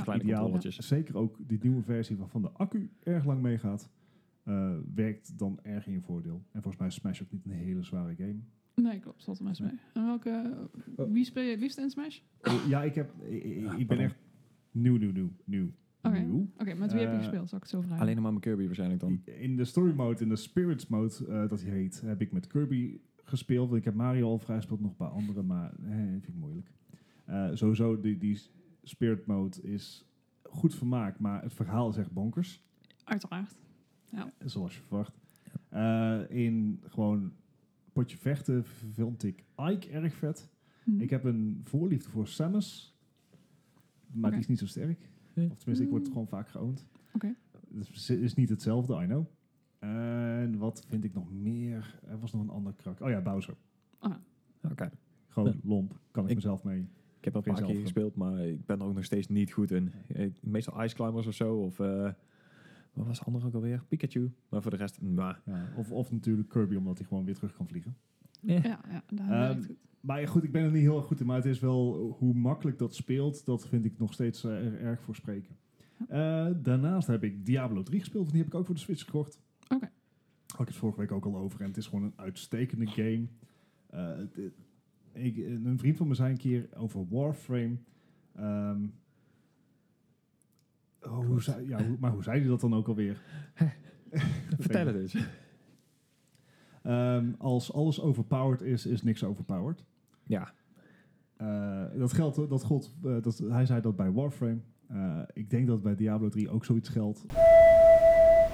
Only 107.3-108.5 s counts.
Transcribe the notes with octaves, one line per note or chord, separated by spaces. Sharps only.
E5